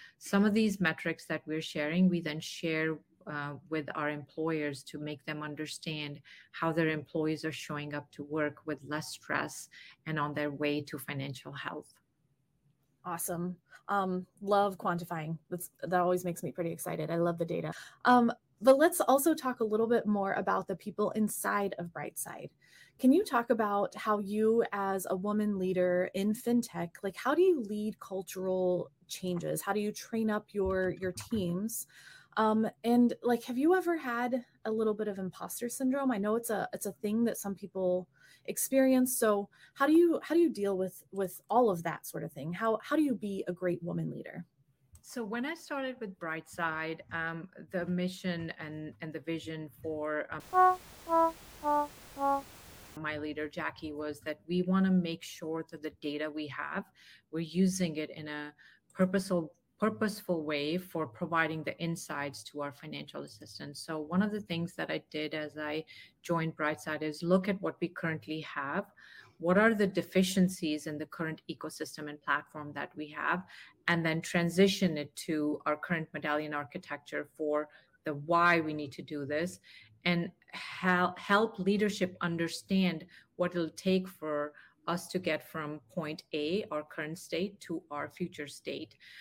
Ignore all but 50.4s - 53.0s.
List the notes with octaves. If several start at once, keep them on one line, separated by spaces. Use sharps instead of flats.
F#4
E4
D4
C#4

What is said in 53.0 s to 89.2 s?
my leader Jackie was that we want to make sure that the data we have, we're using it in a purposeful purposeful way for providing the insights to our financial assistants. So one of the things that I did as I joined Brightside is look at what we currently have. What are the deficiencies in the current ecosystem and platform that we have? And then transition it to our current medallion architecture for the why we need to do this and help, help leadership understand what it'll take for us to get from point A, our current state, to our future state.